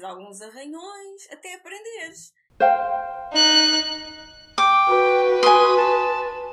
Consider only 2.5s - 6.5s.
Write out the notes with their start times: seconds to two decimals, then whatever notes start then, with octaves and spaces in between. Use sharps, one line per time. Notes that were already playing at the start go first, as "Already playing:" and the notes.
2.60 C5 F5 G5
3.33 D#4 F#6
4.58 G5 D6
4.88 F#4 B4
5.43 G#5 C6 D#6
5.77 A5